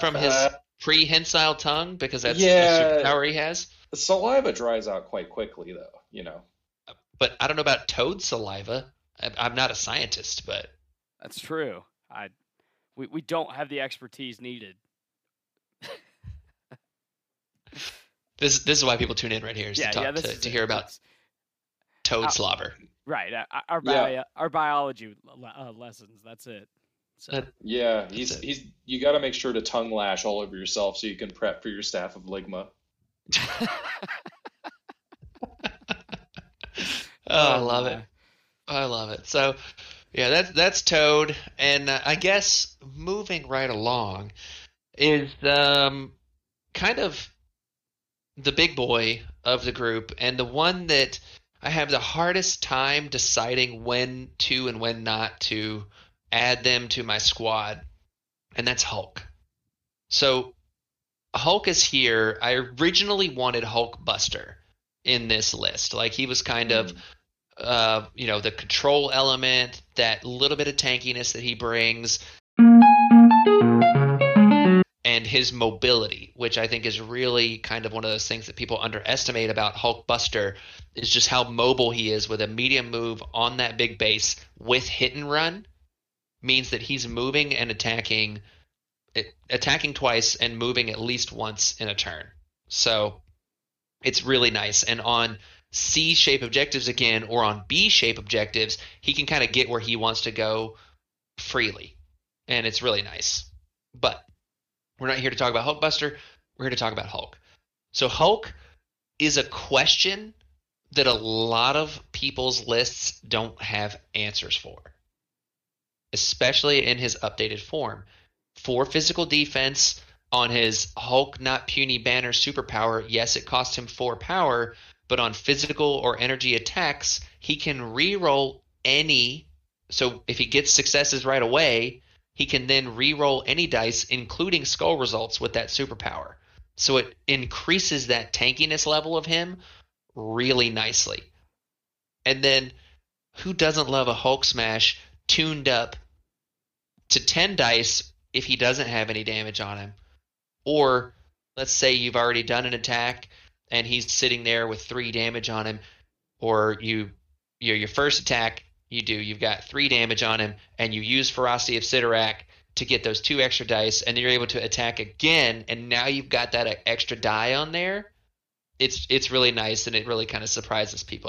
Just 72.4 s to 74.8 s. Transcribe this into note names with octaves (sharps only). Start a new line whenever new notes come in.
A#3
G#5
A#3
A5
G#4
A#2
F5
C#3
C#5
G#3
D4
F#3